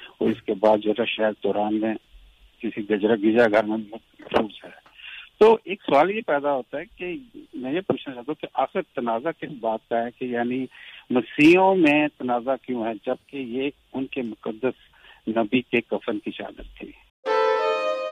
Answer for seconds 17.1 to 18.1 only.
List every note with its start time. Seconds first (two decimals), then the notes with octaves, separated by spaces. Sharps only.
17.26 A4 B4 C5
17.61 C5 D#5